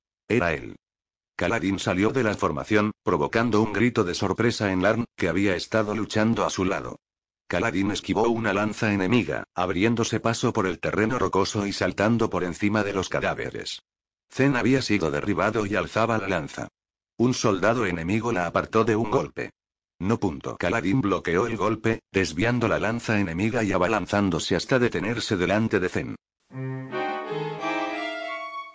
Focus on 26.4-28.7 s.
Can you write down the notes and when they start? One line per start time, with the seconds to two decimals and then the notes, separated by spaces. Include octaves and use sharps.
26.52 C3
26.91 A3 D4 D#4 F#4 C5 G5
27.24 D#3 G#3 G#4 A4
27.61 D#4 E4 G#4 C5 G5 D6
27.94 E5 F5
28.25 C#6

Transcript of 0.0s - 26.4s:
Era él. Caladín salió de la formación, provocando un grito de sorpresa en Larn, que había estado luchando a su lado. Caladín esquivó una lanza enemiga, abriéndose paso por el terreno rocoso y saltando por encima de los cadáveres. Zen había sido derribado y alzaba la lanza. Un soldado enemigo la apartó de un golpe. No punto. Caladín bloqueó el golpe, desviando la lanza enemiga y abalanzándose hasta detenerse delante de Zen.